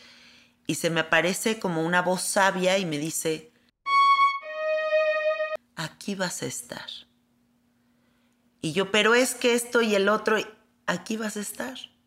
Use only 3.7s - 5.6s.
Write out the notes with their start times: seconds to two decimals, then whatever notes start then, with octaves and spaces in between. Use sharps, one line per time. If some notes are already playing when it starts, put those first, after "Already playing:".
3.88 C#6
4.44 D#5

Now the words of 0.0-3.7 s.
Y se me aparece como una voz sabia y me dice,